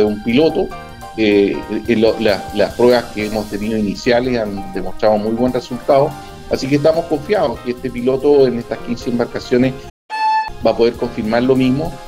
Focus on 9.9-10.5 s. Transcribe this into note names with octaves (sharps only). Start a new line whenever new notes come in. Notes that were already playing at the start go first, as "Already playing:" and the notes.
A5